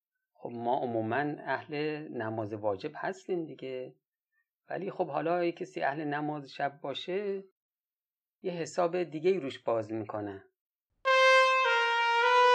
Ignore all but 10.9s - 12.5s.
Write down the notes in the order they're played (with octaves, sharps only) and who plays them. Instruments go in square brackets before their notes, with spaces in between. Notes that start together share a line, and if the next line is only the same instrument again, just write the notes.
[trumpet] C5
A#4
B4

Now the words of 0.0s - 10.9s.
خب ما عموما اهل نماز واجب هستیم دیگه. ولی خب حالا کسی اهل نماز شب باشه یه حساب دیگه روش باز می‌کنه.